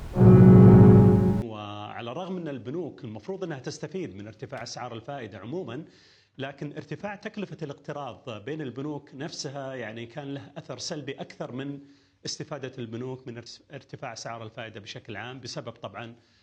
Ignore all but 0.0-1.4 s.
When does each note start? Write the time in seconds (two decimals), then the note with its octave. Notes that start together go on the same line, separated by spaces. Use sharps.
0.16 A#1 G#2 C3 F#3 G#3